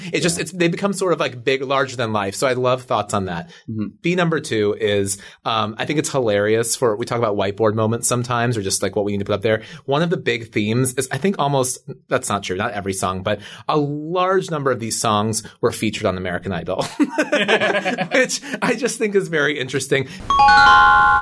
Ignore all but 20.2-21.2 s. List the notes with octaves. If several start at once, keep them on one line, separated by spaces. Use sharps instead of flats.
C#6
G#5
F#6
F6
C6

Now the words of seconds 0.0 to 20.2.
It's just it's they become sort of like big, larger than life. So I love thoughts on that. Mhm. B number two is um, I think it's hilarious for we talk about whiteboard moments sometimes or just like what we need to put up there. One of the big themes is I think almost that's not true, not every song, but a large number of these songs were featured on American Idol, which I just think is very interesting.